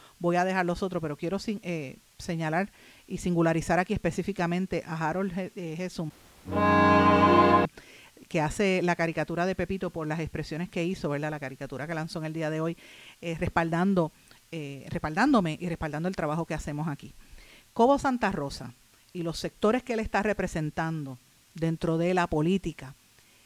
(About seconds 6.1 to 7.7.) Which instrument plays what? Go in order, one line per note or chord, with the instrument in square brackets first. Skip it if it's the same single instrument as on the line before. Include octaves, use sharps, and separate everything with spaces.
[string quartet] F#2 D#3 G#3
F4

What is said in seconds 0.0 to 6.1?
voy a dejar los otros, pero quiero eh, señalar y singularizar aquí específicamente a Harold Jesum,